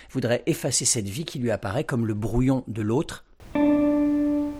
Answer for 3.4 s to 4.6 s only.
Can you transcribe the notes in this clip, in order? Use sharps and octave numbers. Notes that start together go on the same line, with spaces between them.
D4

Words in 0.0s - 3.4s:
voudrait effacer cette vie qui lui apparaît comme le brouillon de l'autre,